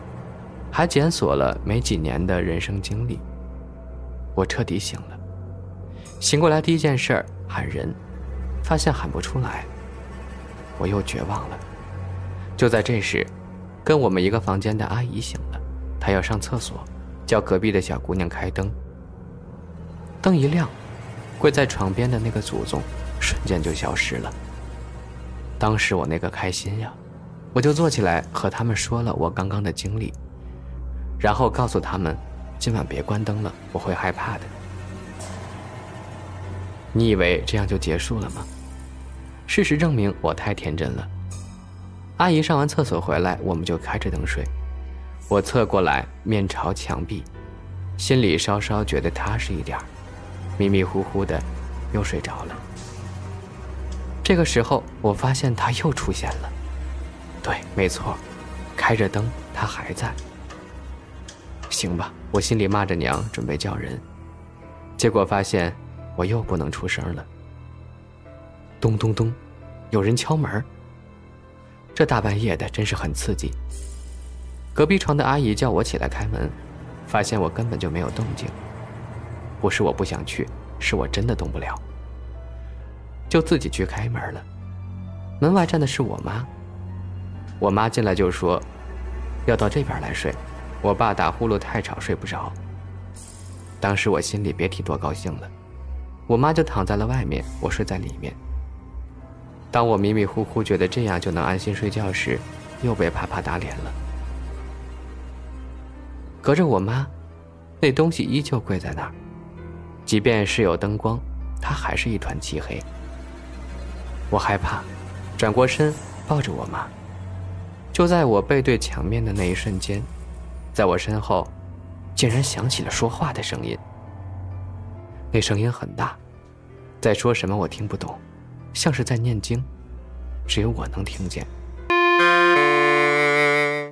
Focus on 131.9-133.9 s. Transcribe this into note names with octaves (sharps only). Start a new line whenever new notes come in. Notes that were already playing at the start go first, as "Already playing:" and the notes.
Already playing: F4
F3
D3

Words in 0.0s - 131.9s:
还检索了没几年的人生经历，我彻底醒了。醒过来第一件事喊人，发现喊不出来，我又绝望了。就在这时，跟我们一个房间的阿姨醒了，她要上厕所，叫隔壁的小姑娘开灯。灯一亮，跪在床边的那个祖宗瞬间就消失了。当时我那个开心呀，我就坐起来和他们说了我刚刚的经历。然后告诉他们，今晚别关灯了，我会害怕的。你以为这样就结束了吗？事实证明我太天真了。阿姨上完厕所回来，我们就开着灯睡。我侧过来，面朝墙壁，心里稍稍觉得踏实一点迷迷糊糊的，又睡着了。这个时候，我发现他又出现了。对，没错，开着灯，他还在。行吧，我心里骂着娘，准备叫人，结果发现我又不能出声了。咚咚咚，有人敲门。这大半夜的真是很刺激。隔壁床的阿姨叫我起来开门，发现我根本就没有动静。不是我不想去，是我真的动不了，就自己去开门了。门外站的是我妈，我妈进来就说，要到这边来睡。我爸打呼噜太吵，睡不着。当时我心里别提多高兴了。我妈就躺在了外面，我睡在里面。当我迷迷糊糊觉得这样就能安心睡觉时，又被啪啪打脸了。隔着我妈，那东西依旧跪在那儿，即便是有灯光，它还是一团漆黑。我害怕，转过身抱着我妈。就在我背对墙面的那一瞬间。在我身后，竟然响起了说话的声音。那声音很大，在说什么我听不懂，像是在念经，只有我能听见，